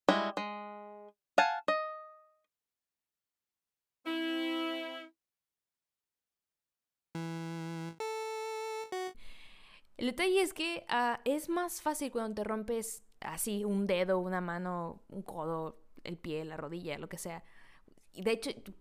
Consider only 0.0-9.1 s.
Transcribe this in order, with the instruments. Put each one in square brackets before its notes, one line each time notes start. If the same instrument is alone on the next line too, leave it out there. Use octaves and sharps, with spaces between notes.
[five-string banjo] G3 G#3 E4 F#4
G#3
F5 F#5 G#5 A5
D#5
[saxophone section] C4 E4
[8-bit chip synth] E3
A4
F#4